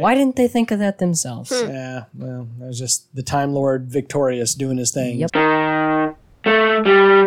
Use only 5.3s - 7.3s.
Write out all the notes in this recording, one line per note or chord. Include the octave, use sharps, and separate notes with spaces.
D#3
A3
G3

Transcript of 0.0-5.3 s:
Why didn't they think of that themselves? Hmm. Yeah, well, that was just the Time Lord Victorious doing his thing. Yep.